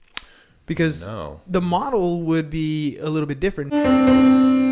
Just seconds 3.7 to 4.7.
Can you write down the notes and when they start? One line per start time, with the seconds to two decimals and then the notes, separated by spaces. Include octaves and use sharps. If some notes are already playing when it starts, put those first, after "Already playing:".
Already playing: D4
3.84 C4
4.07 C4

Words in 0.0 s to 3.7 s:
Because No. the model would be a little bit different.